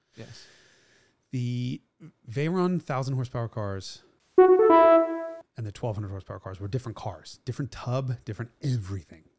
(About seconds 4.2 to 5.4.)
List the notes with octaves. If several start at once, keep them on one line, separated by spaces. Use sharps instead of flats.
F#4
F#4
A4
E4